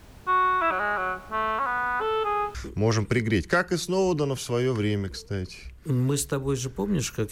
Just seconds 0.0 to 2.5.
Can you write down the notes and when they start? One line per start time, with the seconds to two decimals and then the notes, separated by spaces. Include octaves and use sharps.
0.27 F#4
0.62 E4
0.71 F#3
0.79 G#3
0.97 F#3
1.32 A3
1.59 C#4
1.66 B3
2.01 A4
2.24 G#4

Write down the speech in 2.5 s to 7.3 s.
можем пригреть. Как и Сноудена в свое время, кстати. Мы с тобой же, помнишь, как...